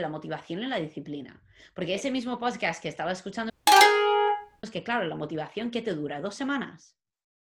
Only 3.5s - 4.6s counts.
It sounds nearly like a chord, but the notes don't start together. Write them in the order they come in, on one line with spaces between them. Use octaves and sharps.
G#5 G4 A#4 G#4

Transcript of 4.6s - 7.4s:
es que, claro, la motivación que te dura dos semanas.